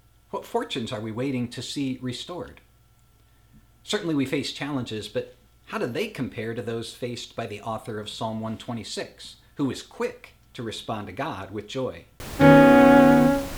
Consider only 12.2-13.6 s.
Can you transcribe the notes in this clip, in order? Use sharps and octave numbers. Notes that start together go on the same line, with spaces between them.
D#3 B3 C#4 F#4